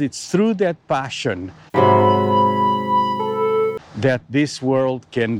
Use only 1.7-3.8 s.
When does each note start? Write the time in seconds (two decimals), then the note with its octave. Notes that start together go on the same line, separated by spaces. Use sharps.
1.74 G#2 C3 F#3 B5
3.19 A4